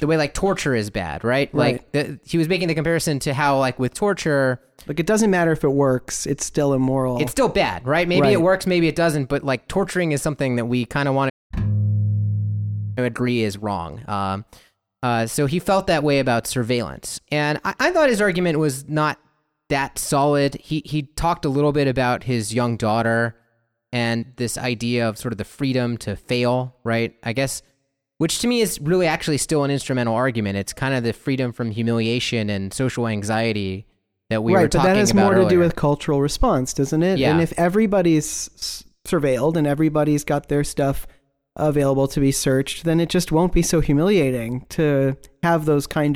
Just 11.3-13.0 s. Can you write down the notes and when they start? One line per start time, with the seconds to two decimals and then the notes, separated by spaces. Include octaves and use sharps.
11.53 G#2 E3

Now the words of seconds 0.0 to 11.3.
the way like torture is bad, right? Right. Like the, he was making the comparison to how like with torture, Like, it doesn't matter if it works; it's still immoral. it's still bad, right? Maybe Right. it works, maybe it doesn't, but like torturing is something that we kind of want